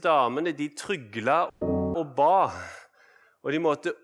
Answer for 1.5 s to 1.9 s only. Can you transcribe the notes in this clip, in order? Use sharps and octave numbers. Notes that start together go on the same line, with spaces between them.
F2 D3 F#3 D#5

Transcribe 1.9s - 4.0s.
og ba. Og de måtte